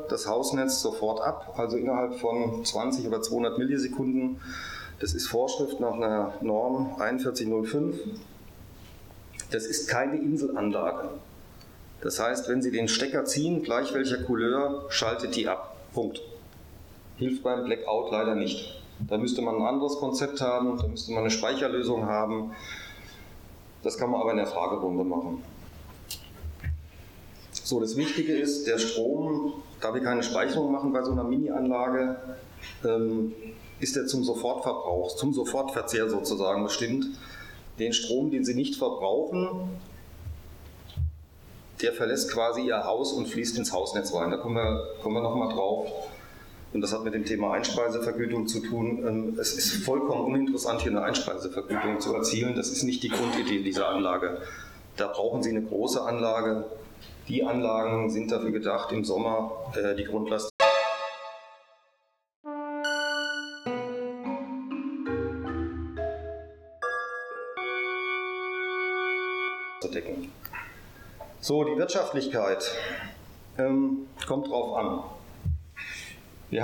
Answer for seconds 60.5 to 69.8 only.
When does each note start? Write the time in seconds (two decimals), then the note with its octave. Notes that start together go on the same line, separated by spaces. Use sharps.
60.60 C#5 E5 A5 D#6
62.46 D4
62.84 F#6
63.66 B3
64.24 G#3 A#3 C4 C#5 A#5
64.71 C4 C#4 D#4
65.06 E2 A2 C4 G4 A#4 F6
65.44 D#2 C4 E4 D#6 A6
65.97 G#4 E5 F5
66.82 B4 D#5 F5 D6 G#6
67.31 A4 B4
67.57 F#4 F#5 C#6 D6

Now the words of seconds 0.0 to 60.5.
das Hausnetz sofort ab, also innerhalb von 20 oder 200 Millisekunden. Das ist Vorschrift nach einer Norm 4105. Das ist keine Inselanlage. Das heißt, wenn Sie den Stecker ziehen, gleich welcher Couleur, schaltet die ab. Punkt. Hilft beim Blackout leider nicht. Da müsste man ein anderes Konzept haben, da müsste man eine Speicherlösung haben. Das kann man aber in der Fragerunde machen. So, das Wichtige ist, der Strom, da wir keine Speicherung machen bei so einer Mini-Anlage, ähm, ist er zum Sofortverbrauch, zum Sofortverzehr sozusagen bestimmt. Den Strom, den Sie nicht verbrauchen, der verlässt quasi Ihr Haus und fließt ins Hausnetz rein. Da kommen wir, kommen wir nochmal drauf. Und das hat mit dem Thema Einspeisevergütung zu tun. Ähm, es ist vollkommen uninteressant, hier eine Einspeisevergütung zu erzielen. Das ist nicht die Grundidee dieser Anlage. Da brauchen Sie eine große Anlage. Die Anlagen sind dafür gedacht, im Sommer äh, die Grundlast